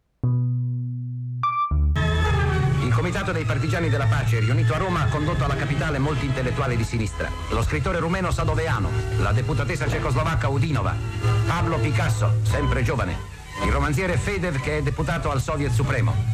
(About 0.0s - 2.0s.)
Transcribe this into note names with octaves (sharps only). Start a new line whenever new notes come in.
B2
D6
D2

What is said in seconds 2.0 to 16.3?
Comitato dei Partigiani della Pace, riunito a Roma, ha condotto alla capitale molti intellettuali di sinistra. Lo scrittore rumeno Sadoveano, la deputatessa cecoslovacca Udinova, Pablo Picasso, sempre giovane, il romanziere Fedev che è deputato al Soviet Supremo,